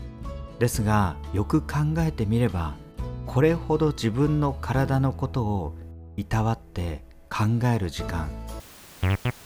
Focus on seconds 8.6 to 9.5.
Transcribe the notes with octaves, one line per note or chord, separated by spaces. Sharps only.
F#2
G2
B2